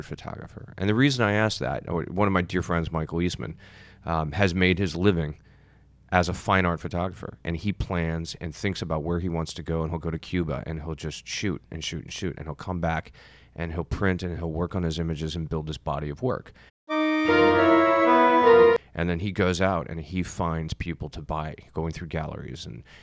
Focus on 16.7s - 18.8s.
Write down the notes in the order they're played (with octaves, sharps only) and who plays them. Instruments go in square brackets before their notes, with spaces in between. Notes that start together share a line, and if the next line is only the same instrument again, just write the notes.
[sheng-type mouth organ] D#4 D#5 D6
[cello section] F4 A#4
[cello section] E4 [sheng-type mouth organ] C#5 E5
[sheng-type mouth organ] B3 B4
[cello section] F4 A#4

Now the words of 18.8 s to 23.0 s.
and then he goes out and he finds people to buy, going through galleries and